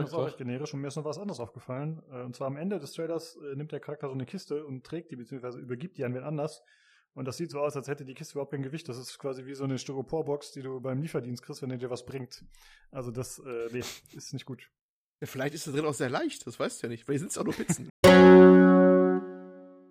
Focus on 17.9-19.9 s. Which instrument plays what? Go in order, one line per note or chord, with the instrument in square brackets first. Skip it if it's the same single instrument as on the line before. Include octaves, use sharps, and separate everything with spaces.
[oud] F#3 C#4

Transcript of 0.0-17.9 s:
Das recht generisch und mir ist noch was anderes aufgefallen. Äh, und zwar am Ende des Trailers äh, nimmt der Charakter so eine Kiste und trägt die, beziehungsweise übergibt die an wen anders. Und das sieht so aus, als hätte die Kiste überhaupt kein Gewicht. Das ist quasi wie so eine Styroporbox, die du beim Lieferdienst kriegst, wenn er dir was bringt. Also das, äh, nee, ist nicht gut. Ja, vielleicht ist es drin auch sehr leicht, das weißt du ja nicht. Vielleicht sind es auch nur Pizzen.